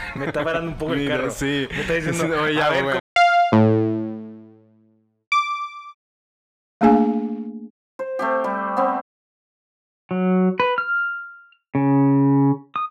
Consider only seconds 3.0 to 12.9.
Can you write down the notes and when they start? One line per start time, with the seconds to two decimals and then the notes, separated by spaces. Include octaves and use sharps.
3.16 F5
3.52 A2
5.32 D6
6.81 A3 A#3 D4 G#4 F5 G#5
7.99 C5
8.19 A3 C4 G4
8.44 G3
8.77 B3 C4
10.11 F#3
10.60 B4
10.78 F6
11.75 C#3
12.76 D#6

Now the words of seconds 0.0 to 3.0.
Me está parando un poco el Mira, carro. sí. Me está diciendo, Sí, oye, ya, a ver, bueno.